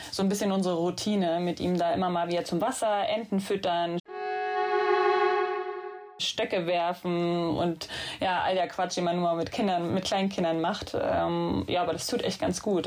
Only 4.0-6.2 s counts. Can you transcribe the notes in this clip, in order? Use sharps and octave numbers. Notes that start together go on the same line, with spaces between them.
F#4 G#4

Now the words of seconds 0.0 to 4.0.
so ein bisschen unsere Routine, mit ihm da immer mal wieder zum Wasser, Enten füttern,